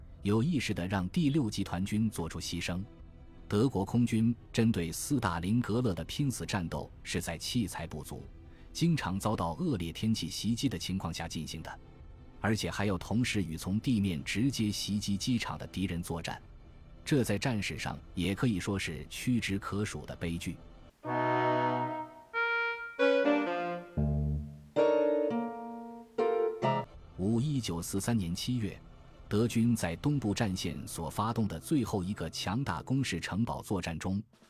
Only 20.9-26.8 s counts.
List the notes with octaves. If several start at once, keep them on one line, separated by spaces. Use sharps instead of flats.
B2 D#4 E5
A#4
C#4 B4
G3 A#3 D4
F3
D2
D4 D#4 A4 A#4 C#5 D#5
A#3
F4 G4 A4 A#4
C3 E3 G#3 D5 E5 A#5